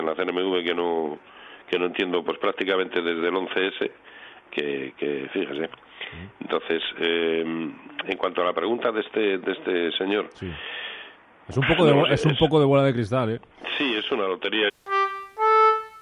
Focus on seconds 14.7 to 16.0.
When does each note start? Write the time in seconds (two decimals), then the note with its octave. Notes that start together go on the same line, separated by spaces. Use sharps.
14.89 G4
15.39 A4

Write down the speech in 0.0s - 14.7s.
la CNMV que no que no entiendo. Pues prácticamente desde el 11S que, que fíjese. Entonces eh, en cuanto a la pregunta de este de este señor es un poco de, es un poco de bola de cristal ¿eh? sí es una lotería.